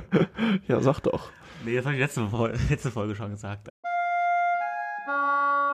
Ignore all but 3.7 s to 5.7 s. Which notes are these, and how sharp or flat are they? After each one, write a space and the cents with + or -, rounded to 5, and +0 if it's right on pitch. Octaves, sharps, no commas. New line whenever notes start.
F5 +5
G#5 -5
C#4 +35